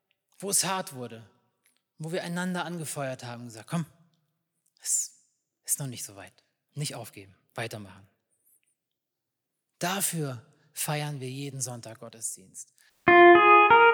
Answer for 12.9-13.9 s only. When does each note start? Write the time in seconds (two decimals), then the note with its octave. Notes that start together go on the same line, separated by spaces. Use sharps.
13.08 F4
13.35 G#4
13.70 A#4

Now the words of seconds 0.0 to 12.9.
wo es hart wurde, wo wir einander angefeuert haben und gesagt, komm, es ist noch nicht so weit. Nicht aufgeben, weitermachen. Dafür feiern wir jeden Sonntag Gottesdienst.